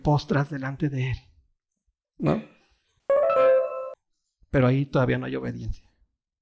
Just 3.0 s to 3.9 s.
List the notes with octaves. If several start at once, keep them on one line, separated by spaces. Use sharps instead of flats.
C#5
D5
E5
E6
C5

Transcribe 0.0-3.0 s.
postras delante de Él. ¿No?